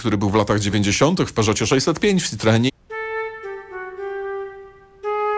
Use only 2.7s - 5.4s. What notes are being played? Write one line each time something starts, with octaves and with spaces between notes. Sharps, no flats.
A4
G4
F#4
G4
G#4